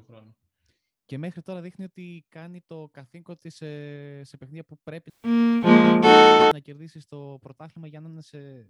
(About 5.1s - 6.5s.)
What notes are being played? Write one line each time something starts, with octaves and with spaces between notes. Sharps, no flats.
A#3
F3 G#3 A#3
D#4 F#4 A4